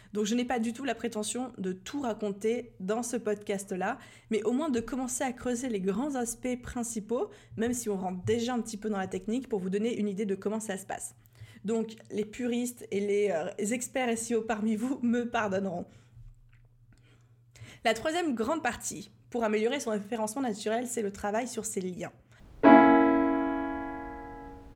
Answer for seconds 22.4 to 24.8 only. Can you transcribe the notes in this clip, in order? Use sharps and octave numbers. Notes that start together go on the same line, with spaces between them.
A#3 C#4 E4